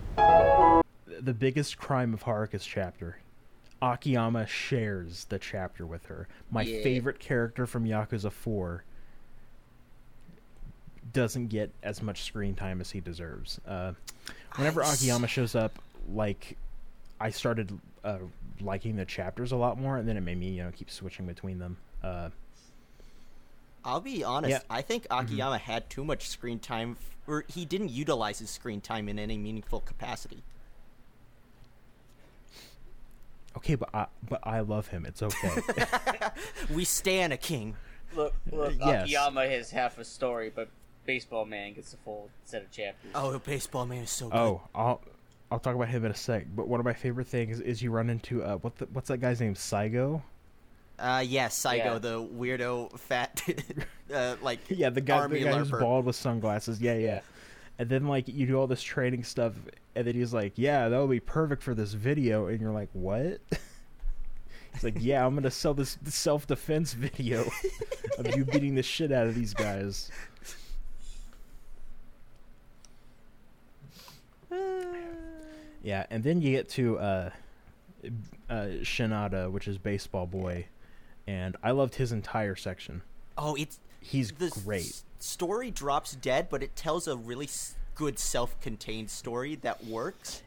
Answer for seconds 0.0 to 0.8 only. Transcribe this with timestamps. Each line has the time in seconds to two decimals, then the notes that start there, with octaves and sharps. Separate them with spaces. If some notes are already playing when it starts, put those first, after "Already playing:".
0.17 A3 G#5
0.28 B3 E5
0.40 C#5
0.57 F#3
0.61 E3 B5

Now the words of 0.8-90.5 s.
the biggest crime of Haruka's chapter. Akiyama shares the chapter with her. My Yeah. favorite character from Yakuza Four doesn't get as much screen time as he deserves. Uh, whenever I s- Akiyama shows up, like I started uh, liking the chapters a lot more, and then it made me, you know, keep switching between them. Uh, I'll be honest. Yeah. Mm-hmm. I think Akiyama had too much screen time, f- or he didn't utilize his screen time in any meaningful capacity. okay, but I, but I love him. It's okay. We stand a king. Look, look, Yes. Akiyama has half a story, but Baseball Man gets a full set of chapters. Oh, the Baseball Man is so good. Oh, I'll I'll talk about him in a sec. But one of my favorite things is you run into uh, what the, what's that guy's name? Saigo. Uh, yes, Saigo, Yeah. the weirdo, fat, uh, like Yeah, the guy, army the guy who's bald with sunglasses. Yeah, yeah. And then like you do all this training stuff, and then he's like, "Yeah, that would be perfect for this video," and you're like, "What?" He's like, "Yeah, I'm gonna sell this self defense video of you beating the shit out of these guys." Yeah, and then you get to uh, uh, Shinada, which is Baseball Boy, and I loved his entire section. Oh, it's He's the great. s- story drops dead, but it tells a really s- good self-contained story that works.